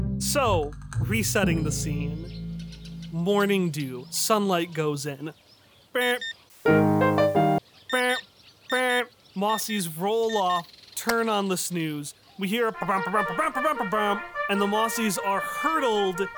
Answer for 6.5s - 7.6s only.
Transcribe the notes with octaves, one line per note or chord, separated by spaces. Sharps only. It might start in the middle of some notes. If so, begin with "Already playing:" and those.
G#2 D#3 G#3 A#4
C5
D5
D#3 G3 F5